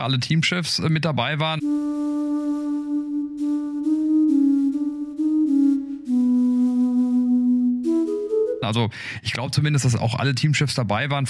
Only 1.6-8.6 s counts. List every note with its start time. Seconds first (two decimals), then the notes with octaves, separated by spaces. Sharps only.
1.61 D4
3.39 D4
3.83 D#4
4.28 C#4
4.72 D4
5.17 D#4
5.46 C#4
6.06 B3
7.84 E4
8.06 G#4
8.29 A4
8.46 B4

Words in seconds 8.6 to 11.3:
Also ich glaube zumindest, dass auch alle Teamchefs dabei waren.